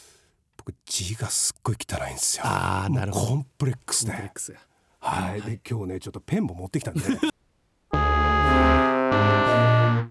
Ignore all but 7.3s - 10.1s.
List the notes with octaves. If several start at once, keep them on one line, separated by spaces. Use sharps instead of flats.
D2 G#4
C3 C4
G#2 D4
A#2 D#5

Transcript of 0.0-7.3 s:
僕字がすっごい汚いんですよ。あーなるほど。コンプレックスで。コンプレックスがはい、で今日ねちょっとペンも持ってきたんで